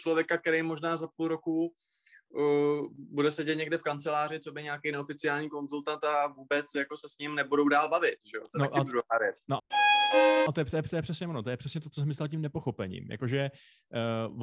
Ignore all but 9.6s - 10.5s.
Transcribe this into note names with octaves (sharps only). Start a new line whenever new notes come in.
G#5
D#4 C5